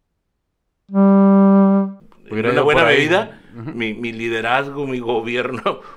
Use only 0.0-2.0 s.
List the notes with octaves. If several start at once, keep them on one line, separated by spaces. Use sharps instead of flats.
G3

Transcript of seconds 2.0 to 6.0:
en una buena medida, mi, mi liderazgo, mi gobierno